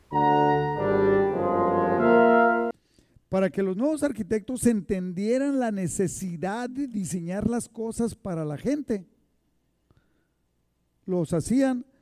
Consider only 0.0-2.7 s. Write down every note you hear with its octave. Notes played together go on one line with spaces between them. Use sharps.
D2 D3 F#5 A#5
G#1 G3 D4
G1 F#2 F3 G#3
A#3 F4 A#4 E5 F5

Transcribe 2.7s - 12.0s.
Para que los nuevos arquitectos entendieran la necesidad de diseñar las cosas para la gente, los hacían